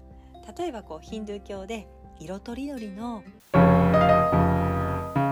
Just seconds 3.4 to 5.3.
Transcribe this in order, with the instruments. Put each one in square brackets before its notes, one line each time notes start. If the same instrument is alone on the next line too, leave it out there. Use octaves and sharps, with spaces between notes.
[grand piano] F1 F2 C#3 C#5
D#5
F5
D#5
F1 F2 C#3
C#3